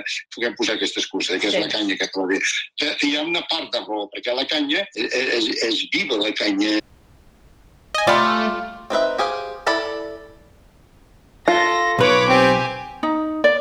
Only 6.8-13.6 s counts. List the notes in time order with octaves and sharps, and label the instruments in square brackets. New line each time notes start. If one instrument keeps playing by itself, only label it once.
[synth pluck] D#5 G#5
[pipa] G3 D5 [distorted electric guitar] A3 [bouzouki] F4
[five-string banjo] C4 D#4 B4 E5
G4 G#4 C5 F5
E4 A4 D5 A5 B5
[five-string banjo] F4 [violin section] A4 A#6
[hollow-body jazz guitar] B1 B4 [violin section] C#5 B5 D6
[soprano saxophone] C4 [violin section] G4 G#5
[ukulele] D#4
D5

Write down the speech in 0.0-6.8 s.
puguem posar aquesta excusa, que és sí. la canya que va bé. Hi ha una part de raó, perquè la canya és, és, és viva, la canya